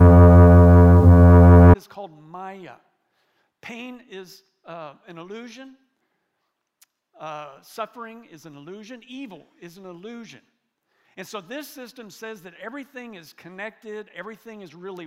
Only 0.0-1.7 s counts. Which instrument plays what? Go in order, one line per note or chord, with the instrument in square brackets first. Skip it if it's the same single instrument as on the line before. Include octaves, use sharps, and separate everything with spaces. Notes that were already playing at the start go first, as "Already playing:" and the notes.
Already playing: [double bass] F2
F2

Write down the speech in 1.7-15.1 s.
is called Maya. Pain is uh, an illusion, uh, suffering is an illusion, evil is an illusion. And so this system says that everything is connected, everything is really